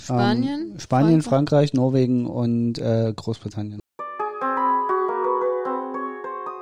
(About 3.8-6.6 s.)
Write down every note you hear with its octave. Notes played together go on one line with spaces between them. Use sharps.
D5
G#4
C4
B5
F#4
A#3
B4
B4
C4
C#5
C5
D#6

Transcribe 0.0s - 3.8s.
Spanien? ähm, Spanien, Frankreich, Norwegen und äh, Großbritannien.